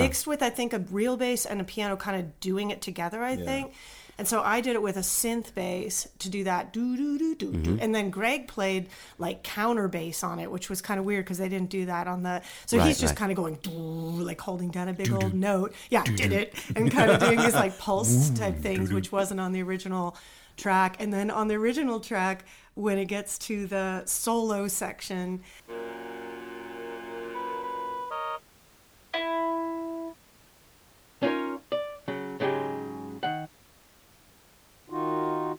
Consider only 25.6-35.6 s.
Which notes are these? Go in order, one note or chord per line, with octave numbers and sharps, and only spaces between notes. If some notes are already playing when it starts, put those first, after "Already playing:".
F#2 A#2
B4
B4
A#4 C#5 D#5
E4
C#4 D#4 F4 G4 A#4 C#5
D5
C#3 F#3
G#2 C#3 F#3 G#3 G4
D#3 F#5
D#3 D#4 F4 F#4